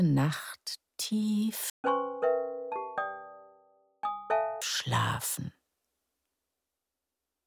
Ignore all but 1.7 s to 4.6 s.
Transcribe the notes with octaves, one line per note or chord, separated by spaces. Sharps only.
C#4 B4 C5 G#5 C6 C#6
A#4 B4 E5 G5
G4 A5
D5 G5 D#6
G#5 D#6
A4 C#5 E5 F5 G#5 A5